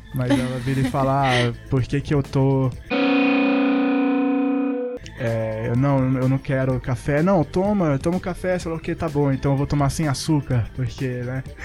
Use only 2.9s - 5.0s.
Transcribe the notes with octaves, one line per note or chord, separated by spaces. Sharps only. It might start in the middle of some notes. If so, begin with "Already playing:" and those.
B3 C#4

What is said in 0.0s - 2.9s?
Mas, mas ela vira e fala, ah, por que que eu tô...